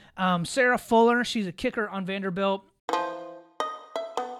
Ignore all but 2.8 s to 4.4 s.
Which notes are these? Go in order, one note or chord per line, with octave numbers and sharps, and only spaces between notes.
E3 F3
D#5
E5
B3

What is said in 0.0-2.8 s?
Um, Sarah Fuller, she's a kicker on Vanderbilt.